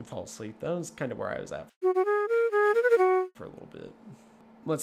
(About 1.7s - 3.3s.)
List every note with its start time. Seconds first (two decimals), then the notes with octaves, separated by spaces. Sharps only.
1.83 F#4
1.95 F#4
2.05 G#4
2.29 A#4
2.51 G#4
2.74 A#4
2.83 B4
2.90 A#4
2.98 F#4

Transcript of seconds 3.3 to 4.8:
for a little bit let's